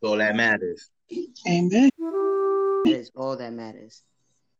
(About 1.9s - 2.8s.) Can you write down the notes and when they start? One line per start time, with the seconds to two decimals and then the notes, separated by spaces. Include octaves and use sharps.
1.99 E4
2.12 G4